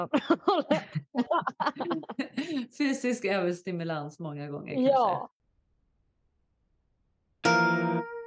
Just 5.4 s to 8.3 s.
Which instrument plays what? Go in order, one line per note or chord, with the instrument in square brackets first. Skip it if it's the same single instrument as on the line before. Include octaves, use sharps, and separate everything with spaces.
[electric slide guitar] E3 F3 A#3 [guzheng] A#4